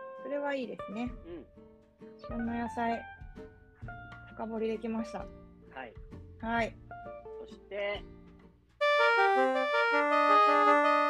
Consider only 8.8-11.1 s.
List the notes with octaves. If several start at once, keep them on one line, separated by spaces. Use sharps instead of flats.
D5
A#4
G4
C4
D5
A#4
D4
D#5
G#4
D4
D4
D#5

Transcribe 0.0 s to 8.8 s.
それはいいですね。う。うん。旬の野菜、深掘りできました。はい。はい。そして、